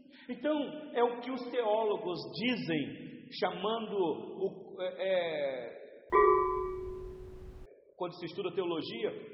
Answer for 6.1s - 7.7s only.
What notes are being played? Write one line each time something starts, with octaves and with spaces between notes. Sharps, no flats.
F4 F#4 G#4